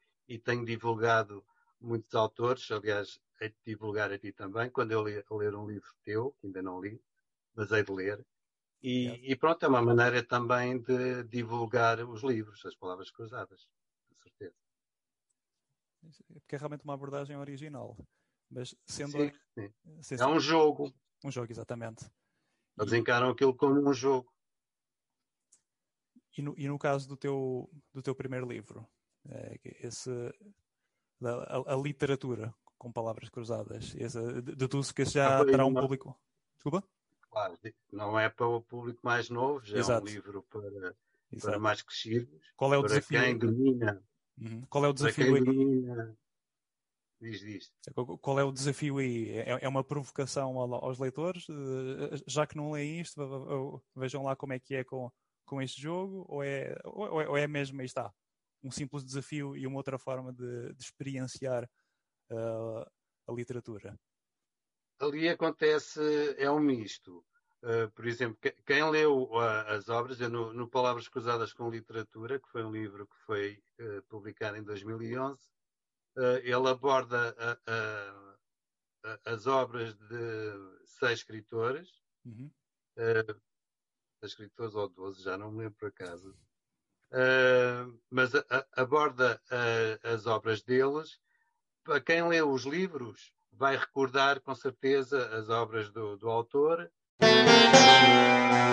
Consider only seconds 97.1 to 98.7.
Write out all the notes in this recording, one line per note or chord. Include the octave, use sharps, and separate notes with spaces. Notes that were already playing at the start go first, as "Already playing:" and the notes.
B2 A3
C3 A#3
B2 C4
C3
B2
B2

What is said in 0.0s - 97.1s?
e tenho divulgado muitos autores, aliás, hei de divulgar a ti também, quando eu ler, ler um livro teu, que ainda não li, mas hei de ler. E, e pronto, é uma maneira também de divulgar os livros, as palavras cruzadas, com certeza. porque é realmente uma abordagem original. Mas sendo Sim, sim. se- É um jogo. um jogo, exatamente. Eles E- encaram aquilo como um jogo. E no, e no caso do teu, do teu primeiro livro, é, esse, da- a, a literatura com palavras cruzadas, esse, deduzo que esse já Ah, terá um uma- público. Desculpa? Claro, não é para o público mais novo, já Exato. é um livro para, para mais crescidos, Qual é o para desafio? quem domina, Uhum. Qual é o desafio quem aí? domina. Diz disto. Qual é o desafio aí? É, é uma provocação ao- aos leitores? Eh, Já que não leem isto, ve- ve- vejam lá como é que é com, com este jogo ou é, ou é, ou é mesmo, aí está, um simples desafio e uma outra forma de, de experienciar uh, a literatura? Ali acontece, é um misto. Uh, por exemplo, quem leu uh, as obras, no, no, Palavras Cruzadas com Literatura, que foi um livro que foi publicado em 2011, ele aborda as obras de seis escritores, uhum. escritores ou doze, já não me lembro por acaso, mas aborda as obras deles. Para quem lê os livros, vai recordar com certeza as obras do, do autor